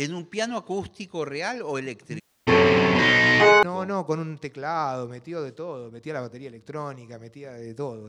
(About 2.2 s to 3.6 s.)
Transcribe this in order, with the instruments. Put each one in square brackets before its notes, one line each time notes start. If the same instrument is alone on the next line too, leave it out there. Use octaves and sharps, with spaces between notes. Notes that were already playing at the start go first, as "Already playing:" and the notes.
[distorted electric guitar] F#2 C3 [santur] A4 C#5
[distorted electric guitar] B2 D#4 [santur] C5
[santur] G#3 G#5 [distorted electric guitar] F#5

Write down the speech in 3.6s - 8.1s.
No, no, con un teclado, metido de todo, metía la batería electrónica, metía de todo.